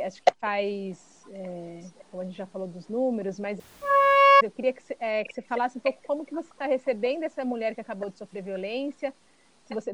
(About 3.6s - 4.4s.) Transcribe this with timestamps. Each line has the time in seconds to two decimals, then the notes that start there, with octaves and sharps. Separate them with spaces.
3.85 C#5